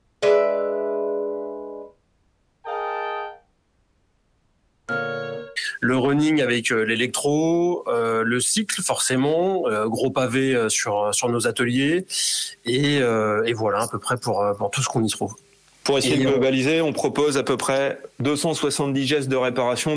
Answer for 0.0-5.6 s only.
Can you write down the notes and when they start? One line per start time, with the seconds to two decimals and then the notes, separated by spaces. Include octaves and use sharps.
0.22 G#3 D4 B4 E5
2.65 G#4 A#4 D#5 F5 G5 A5
4.89 A#2 D3 A#4 C#5 F6